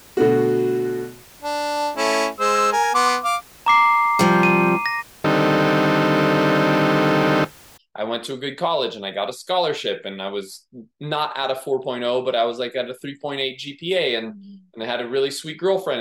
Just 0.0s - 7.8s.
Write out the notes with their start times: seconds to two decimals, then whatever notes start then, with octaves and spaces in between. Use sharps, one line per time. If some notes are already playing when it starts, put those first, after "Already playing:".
0.17 B2 D3 A3 F#4
1.43 D4
1.97 A3 C#4 E4
2.40 G#3 C5 E6
2.72 A#4 G#5
2.94 B3 C6 D6
3.24 F5 D6
3.66 A#5 D6 C7
4.19 C3 F3 G3
4.43 D#7
4.86 A#6
5.24 D3 D#3 G3 C4 D#4 A4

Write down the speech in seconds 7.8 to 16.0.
I went to a good college and I got a scholarship and I was not at a 4.0, but I was like at a 3.8 GPA and, mm-hmm. and I had a really sweet girlfriend.